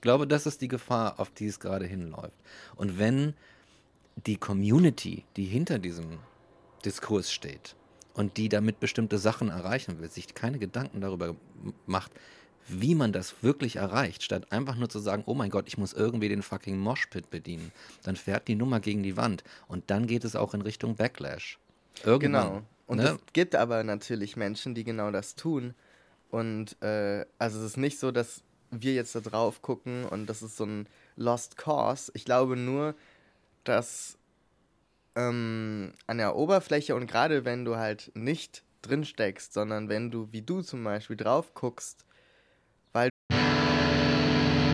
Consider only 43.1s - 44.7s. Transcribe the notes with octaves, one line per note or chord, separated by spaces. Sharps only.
E2 D3